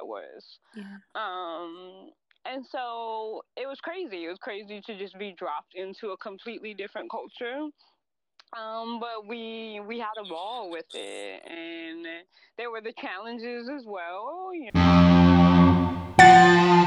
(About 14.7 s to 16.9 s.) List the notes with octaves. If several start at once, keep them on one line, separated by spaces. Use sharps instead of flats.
F2
F3 F#5 A6